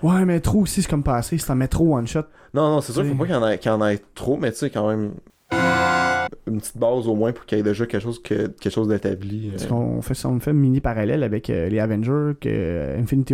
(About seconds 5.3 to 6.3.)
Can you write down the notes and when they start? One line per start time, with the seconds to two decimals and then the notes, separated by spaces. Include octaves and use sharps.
5.52 F2 D3 C5 F5 F#5